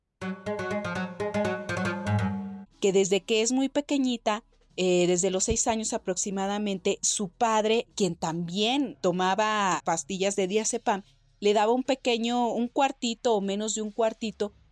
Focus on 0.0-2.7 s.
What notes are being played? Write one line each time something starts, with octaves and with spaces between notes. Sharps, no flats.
F#3
G#3
F#3
G#3
F3
F#3
G#3
G#3
F#3
F3
F#3
F3
G#2
F#2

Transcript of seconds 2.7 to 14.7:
que desde que es muy pequeñita, eh, desde los seis años aproximadamente, su padre, quien también tomaba pastillas de diazepam, le daba un pequeño, un cuartito o menos de un cuartito